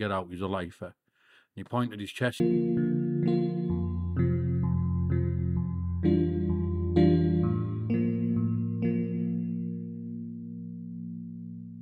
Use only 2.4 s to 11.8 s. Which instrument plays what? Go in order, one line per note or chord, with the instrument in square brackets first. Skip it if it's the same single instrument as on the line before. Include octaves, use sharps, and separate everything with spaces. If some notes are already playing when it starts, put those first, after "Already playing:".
Already playing: [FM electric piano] D3 F3 A#3 F4
D3
F3 A#3 F4
F2
C3 F3
F2
C3 F3
F2
E3 G3 D4 F4
F2
E3 G3 D4 F4
A2
F3 A#3
A2
F3 A#3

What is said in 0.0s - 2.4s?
get out. He's a lifer." And he pointed his chest.